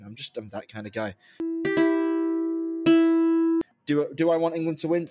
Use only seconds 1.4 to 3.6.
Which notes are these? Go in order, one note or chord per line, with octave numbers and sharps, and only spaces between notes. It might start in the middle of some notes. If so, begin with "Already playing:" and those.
Already playing: E4
G4
E4
E4